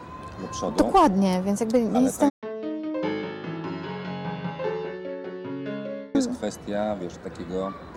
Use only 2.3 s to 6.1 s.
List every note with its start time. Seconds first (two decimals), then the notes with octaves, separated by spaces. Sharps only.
2.43 A3
2.63 D#4
2.83 D#4
2.94 C5
3.03 G#1 A4
3.23 G#1
3.44 E3
3.64 F#2
3.83 F#1 G#4
4.05 F#1
4.25 E2
4.44 E2
4.59 C5
4.64 F#3 A4
4.84 F#3
5.05 C#4
5.24 F#3
5.44 C#3
5.66 G#3
5.85 C#4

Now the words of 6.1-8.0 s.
jest kwestia, wiesz, takiego,